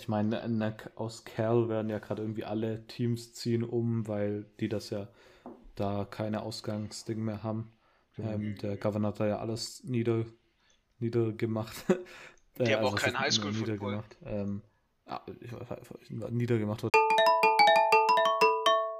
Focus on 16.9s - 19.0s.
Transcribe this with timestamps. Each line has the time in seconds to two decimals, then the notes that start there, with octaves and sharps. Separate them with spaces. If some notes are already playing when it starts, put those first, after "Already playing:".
16.94 A4 A5
17.10 A5
17.18 E5
17.26 B5
17.43 A4 A5
17.59 G#5
17.67 E5
17.76 A5
17.92 A4 A5
18.09 B5
18.17 E5
18.25 C#6
18.41 A4 B5
18.66 E5 C#6